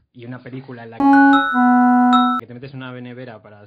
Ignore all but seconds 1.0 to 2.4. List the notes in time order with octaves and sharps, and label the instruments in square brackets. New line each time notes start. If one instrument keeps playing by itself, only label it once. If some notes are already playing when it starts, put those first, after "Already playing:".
Already playing: [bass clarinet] C#4
[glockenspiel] F#6
E6
[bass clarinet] B3
[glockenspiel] E6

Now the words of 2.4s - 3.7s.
que te metes en una nevera para